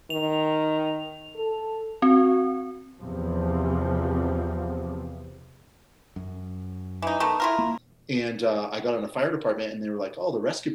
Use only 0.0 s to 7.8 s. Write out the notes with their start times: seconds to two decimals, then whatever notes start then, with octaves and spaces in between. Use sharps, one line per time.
0.10 D#3 F7
1.35 A4
2.02 C4 F#4
3.00 E2 C3 F3
6.16 F#2
7.02 E3 D#4
7.20 D#3 A3 B3
7.40 E4 F4 A#4
7.58 A#3